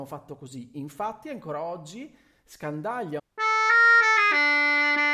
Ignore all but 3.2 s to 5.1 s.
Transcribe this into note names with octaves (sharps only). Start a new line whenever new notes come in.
A4
A#4
A4
G#4
D4
D4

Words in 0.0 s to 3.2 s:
hanno fatto così, infatti ancora oggi scandaglia